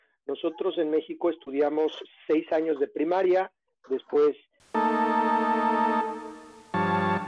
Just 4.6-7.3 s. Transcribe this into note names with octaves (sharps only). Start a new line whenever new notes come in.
A3 A#3 D#4 A4
G2 F3 C#5 A5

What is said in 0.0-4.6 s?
Nosotros en México estudiamos seis años de primaria, después